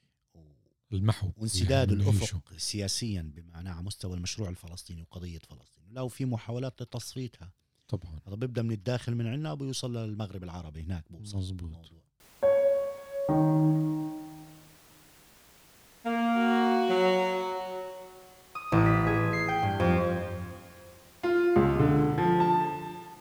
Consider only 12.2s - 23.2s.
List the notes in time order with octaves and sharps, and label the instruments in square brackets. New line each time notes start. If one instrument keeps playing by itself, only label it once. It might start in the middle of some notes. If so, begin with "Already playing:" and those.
[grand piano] C#5
D#3
[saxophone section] A#3
[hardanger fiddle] F#4
[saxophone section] F#3
[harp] D#6
A1
B6
G#4
C7
G5
G2
F2
[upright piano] F4
C#2
D3
F3
A5